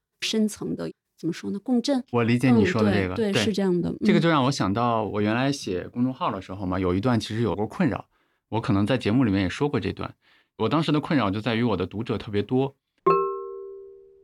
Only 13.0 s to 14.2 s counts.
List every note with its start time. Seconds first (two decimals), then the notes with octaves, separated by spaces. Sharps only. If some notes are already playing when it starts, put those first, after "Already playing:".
13.06 G4 A#4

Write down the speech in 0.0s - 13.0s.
深层的怎么说呢？共振。我理解你说的这个，嗯、对，对是这样的。这个嗯就让我想到我原来写公众号的时候嘛，有一段其实有过困扰，我可能在节目里面也说过这段。我当时的困扰就在于我的读者特别多，